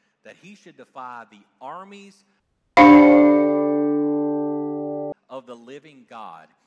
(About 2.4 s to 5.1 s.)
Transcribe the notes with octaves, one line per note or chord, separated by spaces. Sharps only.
D3 D4 G4 C5 F5 B5 C#7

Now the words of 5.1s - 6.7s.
of the living God.